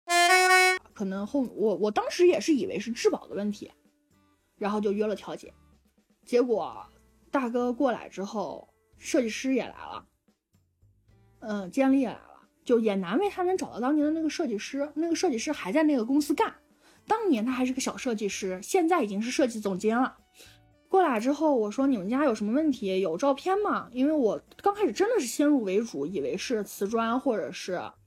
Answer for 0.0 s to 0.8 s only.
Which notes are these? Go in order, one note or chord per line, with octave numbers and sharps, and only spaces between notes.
F4
F#4
F#4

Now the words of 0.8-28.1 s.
可能后我我当时也是以为是质保的问题，然后就约了调解，结果大哥过来之后，设计师也来了，嗯，监理也来了，就也难为他能找到当年的那个设计师，那个设计师还在那个公司干，当年他还是个小设计师，现在已经是设计总监了。过来之后，我说你们家有什么问题？有照片吗？因为我刚开始真的是先入为主，以为是瓷砖或者是